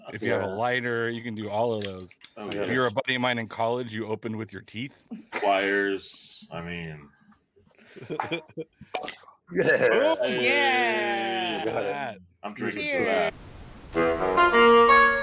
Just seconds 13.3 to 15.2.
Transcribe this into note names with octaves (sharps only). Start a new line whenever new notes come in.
E2
F#2
F4
A#3
C#5